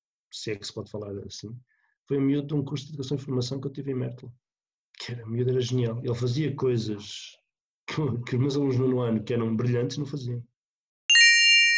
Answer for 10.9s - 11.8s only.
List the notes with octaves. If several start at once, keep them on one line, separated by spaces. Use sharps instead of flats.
F7
A#6
D7